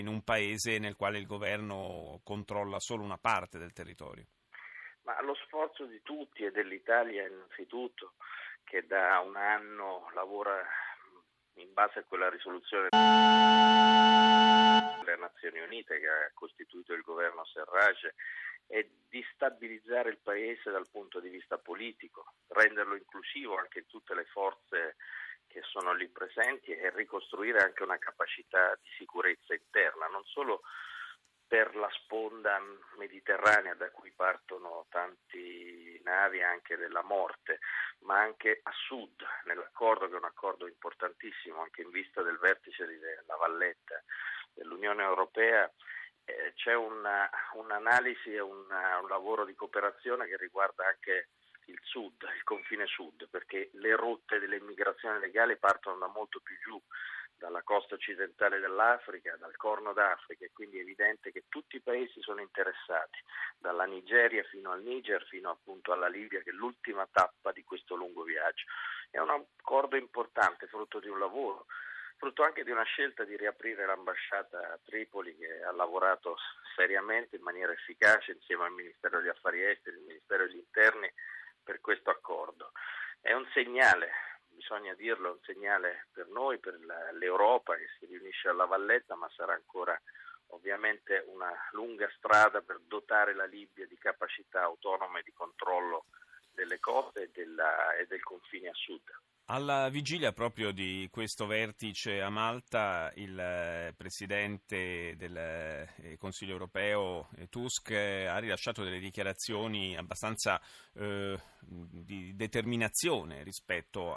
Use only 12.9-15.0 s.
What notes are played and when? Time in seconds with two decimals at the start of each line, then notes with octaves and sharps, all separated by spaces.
12.93 A3 F#5